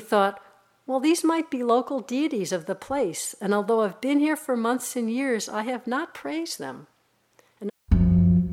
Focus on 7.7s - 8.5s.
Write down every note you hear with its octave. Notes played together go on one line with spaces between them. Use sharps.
F#2 F3